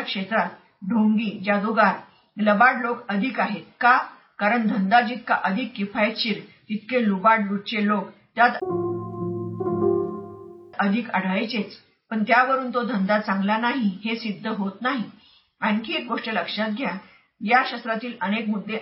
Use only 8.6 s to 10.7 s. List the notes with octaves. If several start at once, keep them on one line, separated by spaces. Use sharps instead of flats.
F#4
A2 F3 F4
A2 F3
F#4
G#2 F3 F4
F4 G4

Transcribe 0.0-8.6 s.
क्षेत्रात ढोंगी जादूगार लबाड लोक अधिक आहेत. का? कारण धंदा जितका अधिक किफायतशीर तितके लुबाड लुटचे लोक त्यात